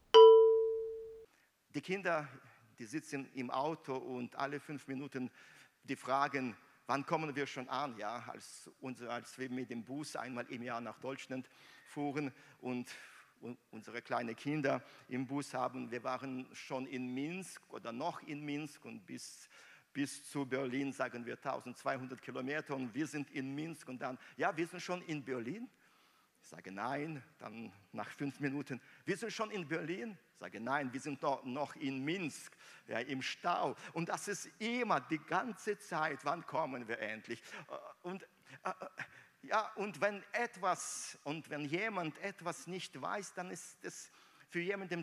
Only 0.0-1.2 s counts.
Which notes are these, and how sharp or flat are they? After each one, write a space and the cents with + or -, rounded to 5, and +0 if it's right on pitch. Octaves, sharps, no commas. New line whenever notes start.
A4 +30 B5 +0